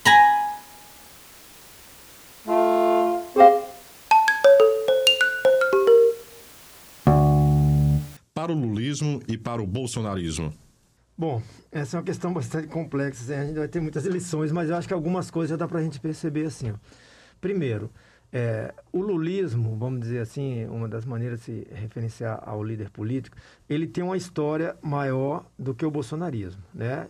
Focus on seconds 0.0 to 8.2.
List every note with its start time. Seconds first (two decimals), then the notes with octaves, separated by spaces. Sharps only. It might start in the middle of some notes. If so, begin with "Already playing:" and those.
0.05 G#5 A#5 B5
2.47 A3 F4
3.36 C4 G4 G#4 C5 F5
4.11 A5
4.28 G#6
4.44 C#5
4.60 A4
4.88 C5
5.07 F7
5.21 F#6
5.45 C5
5.61 F6
5.73 G4
5.87 A#4
7.07 D2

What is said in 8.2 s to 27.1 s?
para o lulismo e para o bolsonarismo? Bom, essa é uma questão bastante complexa. A gente vai ter muitas lições, mas eu acho que algumas coisas já dá para a gente perceber assim. Ó. Primeiro, é, o lulismo, vamos dizer assim, uma das maneiras de se referenciar ao líder político, ele tem uma história maior do que o bolsonarismo, né?